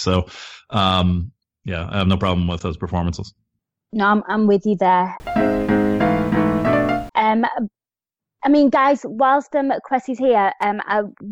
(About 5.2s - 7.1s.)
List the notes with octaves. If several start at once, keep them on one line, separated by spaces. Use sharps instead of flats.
F5
G#2 G#3 C4 E5
G#2 G#3 C4
G#2 E3 A3 F5
G#2 E3 A3
B2 A3 D4 E5
D5
F5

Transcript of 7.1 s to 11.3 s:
Um, I mean, guys, whilst um, Kwesi's here, um, I,